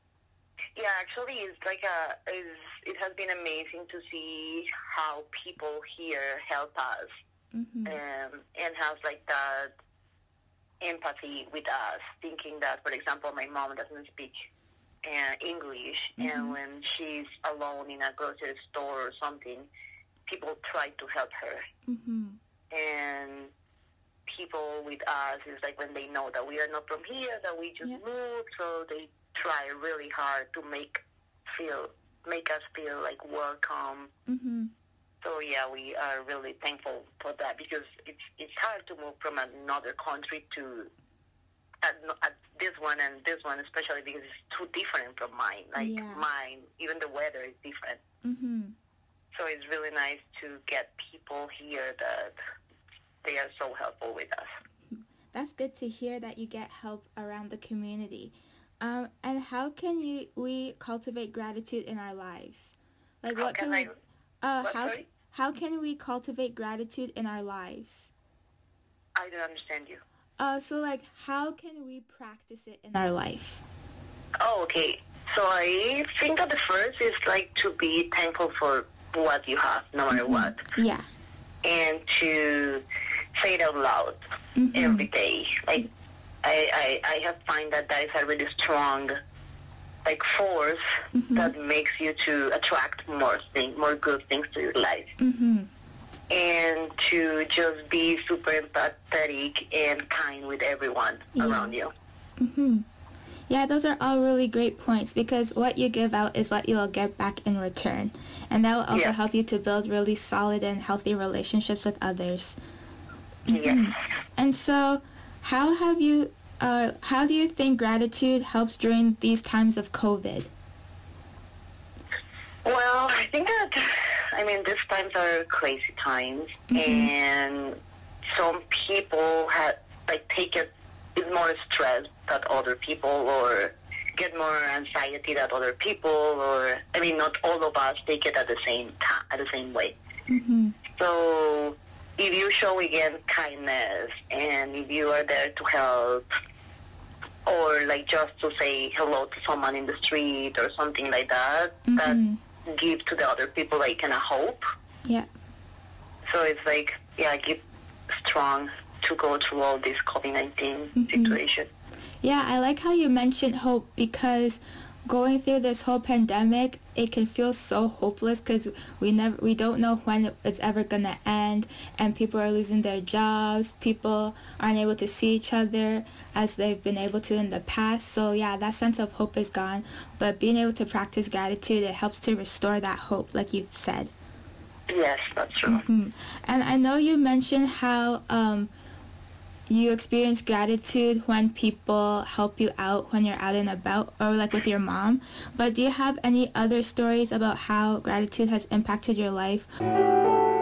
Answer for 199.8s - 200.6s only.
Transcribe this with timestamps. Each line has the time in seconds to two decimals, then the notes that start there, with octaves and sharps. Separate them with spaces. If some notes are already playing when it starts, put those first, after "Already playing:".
Already playing: A2 F#4
199.95 G4
200.24 A4